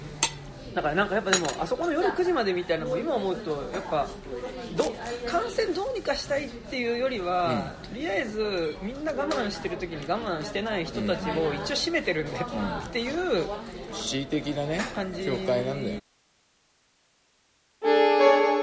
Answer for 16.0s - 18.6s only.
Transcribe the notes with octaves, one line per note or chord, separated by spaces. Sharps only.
D4 G#4 A4
C#5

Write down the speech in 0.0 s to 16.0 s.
だからなんかやっぱでもあそこの夜9時までみたいなのも今思うとやっぱ ど感染どうにかしたいっていうよりは、とりあえずみんな我慢してる時に我慢してない人たちを一応閉めてるんだっていう、恣意的なね感じ教会なんだよね。